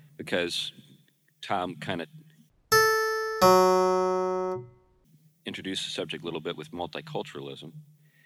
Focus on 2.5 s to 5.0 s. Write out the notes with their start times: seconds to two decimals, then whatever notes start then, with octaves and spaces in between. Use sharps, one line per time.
2.72 A4
3.42 F#3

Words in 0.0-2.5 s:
because Tom kind of